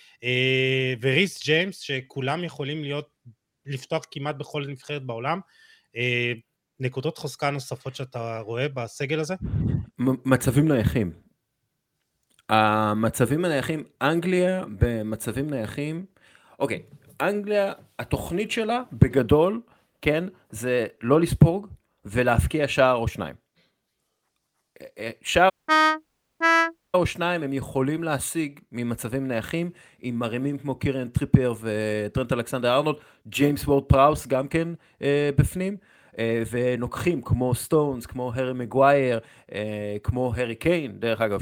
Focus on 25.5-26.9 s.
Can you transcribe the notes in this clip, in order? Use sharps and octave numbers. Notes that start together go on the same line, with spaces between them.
D#4
E4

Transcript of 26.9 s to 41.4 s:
או שניים הם יכולים להשיג ממצבים נייחים עם מרימים כמו קירן טריפר וטרנט אלכסנדר ארנולד, ג'יימס וורד פראוס גם כן אה, בפנים, אה, ונוגחים כמו סטונס, כמו הרי מגווייר, אה, כמו הרי קיין, דרך אגב